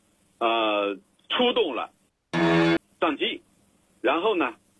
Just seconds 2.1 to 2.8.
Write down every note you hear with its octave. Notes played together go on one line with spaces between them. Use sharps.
E2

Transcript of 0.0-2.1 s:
呃，出动了